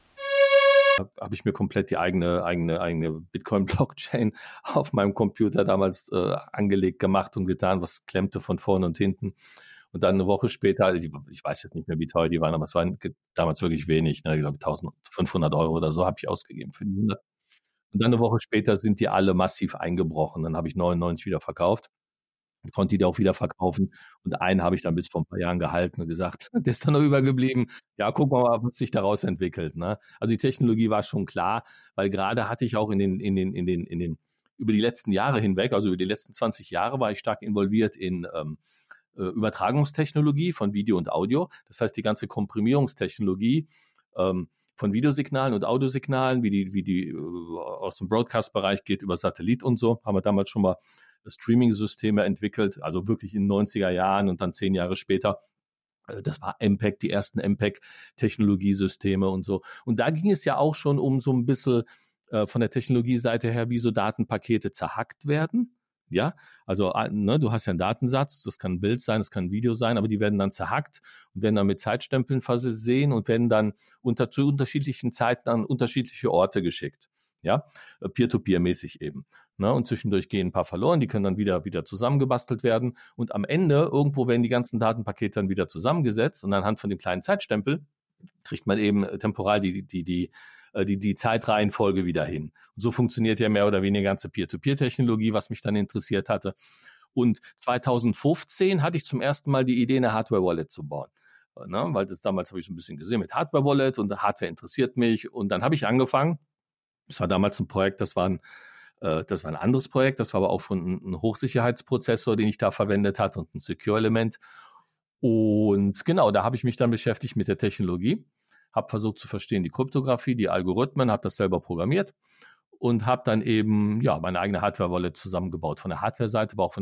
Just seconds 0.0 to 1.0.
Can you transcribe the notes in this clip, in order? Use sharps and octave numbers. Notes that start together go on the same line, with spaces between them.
C#5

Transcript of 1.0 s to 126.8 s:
habe ich mir komplett die eigene, eigene, eigene Bitcoin-Blockchain auf meinem Computer damals äh, angelegt, gemacht und getan, was klemmte von vorne und hinten. Und dann eine Woche später, ich weiß jetzt nicht mehr, wie teuer die waren, aber es waren damals wirklich wenig, ne, ich glaube 1500 Euro oder so habe ich ausgegeben für die 100. Und dann eine Woche später sind die alle massiv eingebrochen. Dann habe ich 99 wieder verkauft konnte die auch wieder verkaufen. Und einen habe ich dann bis vor ein paar Jahren gehalten und gesagt, der ist dann noch übergeblieben. Ja, wir mal, was sich daraus entwickelt. Ne? Also die Technologie war schon klar, weil gerade hatte ich auch in den, in den, in den, in den, über die letzten Jahre hinweg, also über die letzten 20 Jahre war ich stark involviert in ähm, äh, Übertragungstechnologie von Video und Audio. Das heißt, die ganze Komprimierungstechnologie ähm, von Videosignalen und Audiosignalen, wie die, wie die äh, aus dem Broadcast-Bereich geht über Satellit und so, haben wir damals schon mal Streaming-Systeme entwickelt, also wirklich in den 90er Jahren und dann zehn Jahre später äh, das war MPEG, die ersten MPEG-Technologiesysteme und so. Und da ging es ja auch schon um so ein bisschen äh, von der Technologieseite her, wie so Datenpakete zerhackt werden. Ja, also äh, ne, du hast ja einen Datensatz, das kann ein Bild sein, das kann ein Video sein, aber die werden dann zerhackt und werden dann mit Zeitstempeln versehen und werden dann unter zu unterschiedlichen Zeiten an unterschiedliche Orte geschickt. Ja, Peer-to-Peer-mäßig eben. Ne? Und zwischendurch gehen ein paar verloren, die können dann wieder, wieder zusammengebastelt werden. Und am Ende, irgendwo werden die ganzen Datenpakete dann wieder zusammengesetzt und anhand von dem kleinen Zeitstempel kriegt man eben temporal die, die, die, äh, die, die Zeitreihenfolge wieder hin. Und so funktioniert ja mehr oder weniger ganze Peer-to-Peer-Technologie, was mich dann interessiert hatte. Und 2015 hatte ich zum ersten Mal die Idee, eine Hardware-Wallet zu bauen. Äh, ne? Weil das damals habe ich so ein bisschen gesehen mit Hardware-Wallet und Hardware interessiert mich. Und dann habe ich angefangen. Das war damals ein Projekt, das war ein, äh, das war ein anderes Projekt, das war aber auch schon ein, ein Hochsicherheitsprozessor, den ich da verwendet hatte und ein Secure-Element. Und genau, da habe ich mich dann beschäftigt mit der Technologie habe versucht zu verstehen die Kryptographie, die Algorithmen, habe das selber programmiert und habe dann eben ja meine eigene Hardware-Wallet zusammengebaut von der Hardware-Seite, aber auch von